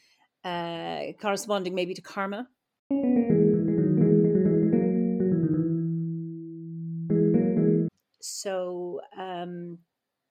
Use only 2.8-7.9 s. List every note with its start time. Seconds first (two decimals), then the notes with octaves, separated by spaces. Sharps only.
2.91 C#4
3.03 B3
3.16 A#3
3.30 E3 G#3
3.54 E3
3.68 G#3
3.78 D#3 F#3
3.97 A#3
4.01 E3 G#3
4.24 G#3
4.35 F#3
4.45 E3 G#3
4.63 G#3
4.73 F#3 A#3
5.20 F#3
5.32 E3
5.43 D#3
5.54 E3
7.10 E3 G#3
7.34 F#3 A#3
7.57 E3 G#3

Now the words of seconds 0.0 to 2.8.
uh, corresponding maybe to karma.